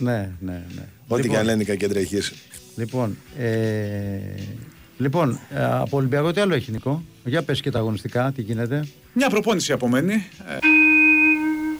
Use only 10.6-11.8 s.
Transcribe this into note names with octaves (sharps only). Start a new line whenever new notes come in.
D#4 D#7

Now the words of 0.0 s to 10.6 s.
ναι, ναι, ναι. Ό,τι λοιπόν, και αν λένε οι κακεντρεχείς. Λοιπόν, ε, λοιπόν ε, από Ολυμπιακό τι άλλο έχει Νικό. Για πες και τα αγωνιστικά, τι γίνεται. Μια προπόνηση απομένει